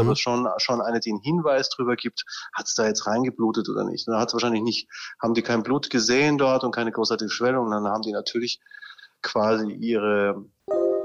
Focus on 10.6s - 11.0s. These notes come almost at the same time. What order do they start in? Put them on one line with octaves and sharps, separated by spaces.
G4 D#5 F4 C5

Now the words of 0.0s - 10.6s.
aber schon, schon eine, die einen Hinweis darüber gibt, hat es da jetzt reingeblutet oder nicht. Da hat es wahrscheinlich nicht, haben die kein Blut gesehen dort und keine großartige Schwellung, dann haben die natürlich quasi ihre